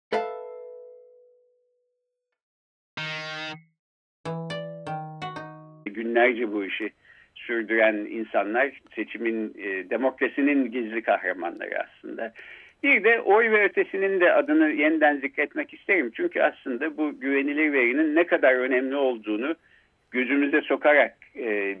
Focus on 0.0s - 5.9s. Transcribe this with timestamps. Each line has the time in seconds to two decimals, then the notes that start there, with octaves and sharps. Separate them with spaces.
0.13 A4 B4 E5 F5 A5
2.98 D#3
4.25 E3
4.50 D5
4.87 D#3
5.22 F#4
5.36 D#4